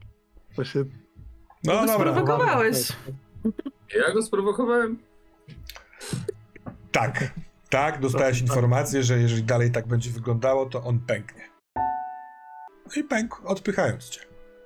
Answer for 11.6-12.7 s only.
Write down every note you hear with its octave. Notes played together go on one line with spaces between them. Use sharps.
F#5 A5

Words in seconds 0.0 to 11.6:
To się No to dobra. sprowokowałeś. Ja go sprowokowałem? Tak. Tak, dostałeś tak. informację, że jeżeli dalej tak będzie wyglądało, to on pęknie.